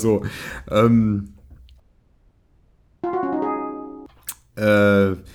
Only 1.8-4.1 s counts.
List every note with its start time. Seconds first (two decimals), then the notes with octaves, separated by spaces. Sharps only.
3.04 F4
3.13 F#4
3.23 C#4
3.33 D#4
3.42 G#4